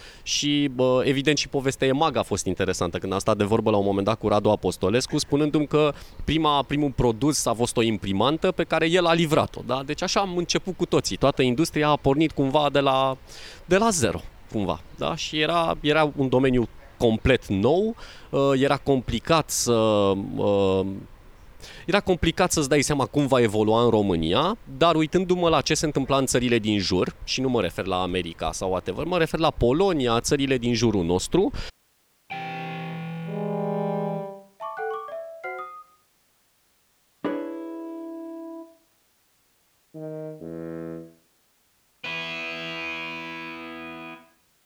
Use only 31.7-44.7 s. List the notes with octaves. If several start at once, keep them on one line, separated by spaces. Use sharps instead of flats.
C3 E3 G5
G3 G#3
E5 A5 C#6 D6
A4 F#5 G5 F#6
C#6 D6
D5 E5
F#4 C5 F#5 F6 C7
D#6
D4 E4 G#4 B4 C#5
D#3
E2
B3 E4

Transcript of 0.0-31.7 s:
și bă, evident și povestea EMAG a fost interesantă când am stat de vorbă la un moment dat cu Radu Apostolescu spunându-mi că prima, primul produs a fost o imprimantă pe care el a livrat-o. Da? Deci așa am început cu toții. Toată industria a pornit cumva de la, de la zero cumva, da? Și era, era un domeniu complet nou, uh, era complicat să uh, era complicat să-ți dai seama cum va evolua în România, dar uitându-mă la ce se întâmpla în țările din jur, și nu mă refer la America sau whatever, mă refer la Polonia, țările din jurul nostru,